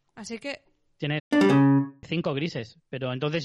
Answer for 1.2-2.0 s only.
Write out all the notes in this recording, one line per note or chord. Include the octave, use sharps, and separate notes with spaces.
D4
G3
C#3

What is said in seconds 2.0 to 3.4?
cinco grises. Pero entonces